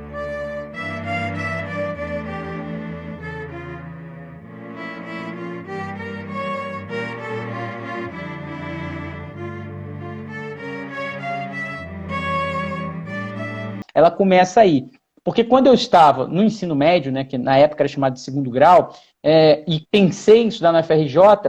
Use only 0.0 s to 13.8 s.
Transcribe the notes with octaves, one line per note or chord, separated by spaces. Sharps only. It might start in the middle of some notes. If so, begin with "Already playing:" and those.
Already playing: D2 D3 A3
D5
G2 E3 A#3 D4 E5
F5
E5
D5
E2 E3 A3 D4 D5
G4
E2 C#3 E3 A4
F4
A#2 F3 A3 C#4
E4
E4
F4
G2 E3 G3 A#3 G4
A#4
C#5
A#2 G3 C#4 A#4
A4
F4
F4
F2 D3 G3 D4 E4
E4
G2 D3 A3 F4
F4
A4
C#3 G3 C#4 A#4
C#5
F5
E5
F2 E3 G3
C#5
A2 G3 D4 D5
E5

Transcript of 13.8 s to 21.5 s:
ela começa aí. Porque quando eu estava no ensino médio, né, que na época era chamado de segundo grau, é, e pensei em estudar na FRJ,